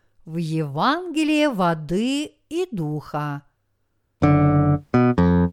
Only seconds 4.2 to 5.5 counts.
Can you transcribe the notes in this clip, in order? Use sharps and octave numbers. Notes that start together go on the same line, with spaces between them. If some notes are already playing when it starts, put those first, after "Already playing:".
F#1 D3
B2
F2